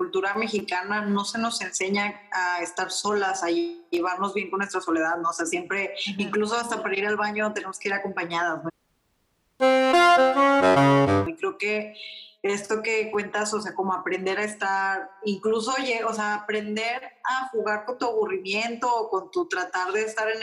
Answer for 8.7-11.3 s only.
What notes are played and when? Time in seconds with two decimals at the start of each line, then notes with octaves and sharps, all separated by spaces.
9.62 C4
9.94 F4
10.18 C4
10.36 C#4
10.62 F#2
10.76 C#3
11.07 G2